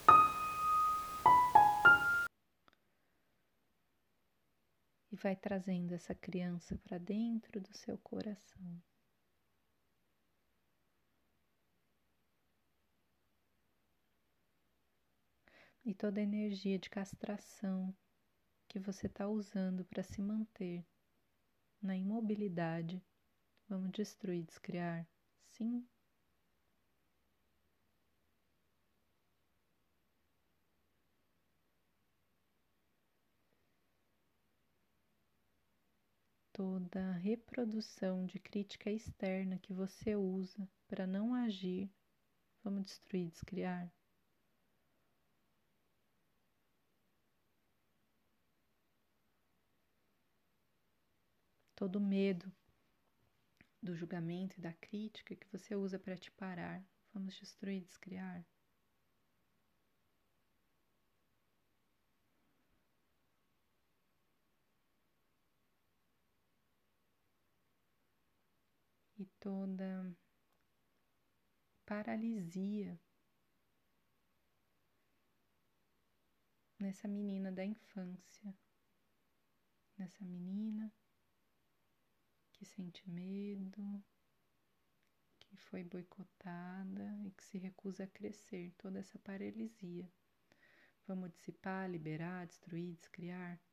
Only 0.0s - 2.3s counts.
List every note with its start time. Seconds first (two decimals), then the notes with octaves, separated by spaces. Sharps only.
0.08 D#6
1.26 B5
1.55 G#5
1.85 F6